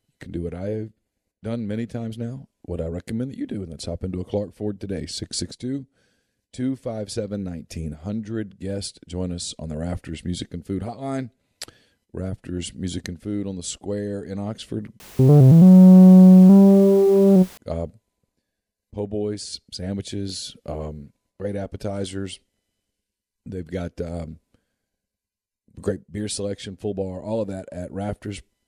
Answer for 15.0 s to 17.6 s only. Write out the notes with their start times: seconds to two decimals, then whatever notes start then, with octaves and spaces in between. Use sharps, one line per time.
15.19 C3
15.29 D3
15.40 C3
15.51 E3
15.62 F#3
16.49 G3
17.36 F#3